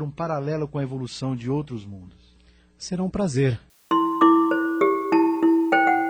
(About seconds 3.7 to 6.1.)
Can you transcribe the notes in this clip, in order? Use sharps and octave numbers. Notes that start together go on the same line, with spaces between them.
E4 C6
E4 D6
C5
G4
E4 A5
E4
C5 G5
F#5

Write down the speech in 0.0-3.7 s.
um paralelo com a evolução de outros mundos. Será um prazer